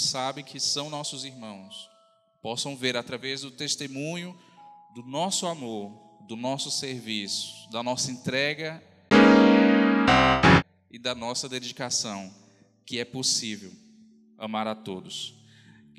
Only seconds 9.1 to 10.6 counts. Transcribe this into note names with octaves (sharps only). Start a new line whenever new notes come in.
G#3 A#3 C#4 D#4 G#4 B4
C2 C4 F#5
G#1 F2 C#3 E3 F#3 G#5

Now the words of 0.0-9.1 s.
sabem que são nossos irmãos, possam ver através do testemunho do nosso amor, do nosso serviço, da nossa entrega